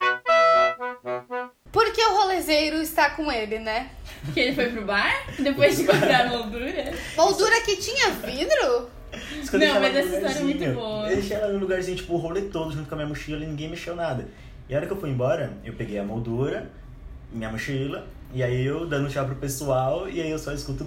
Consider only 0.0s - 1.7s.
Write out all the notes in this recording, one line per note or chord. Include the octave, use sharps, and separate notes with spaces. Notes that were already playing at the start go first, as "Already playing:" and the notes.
B2 F#4 B4
B3 B4 E5
B2
B3
B2
B3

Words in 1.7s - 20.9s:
Porque o rolezeiro está com ele, né? Que ele foi pro bar depois de comprar a moldura. Moldura que tinha vidro? Não, mas essa história é muito boa. Eu deixei ela no lugarzinho, tipo, o rolê todo junto com a minha mochila e ninguém mexeu nada. E a hora que eu fui embora, eu peguei a moldura, minha mochila, e aí eu dando tchau pro pessoal, e aí eu só escuto o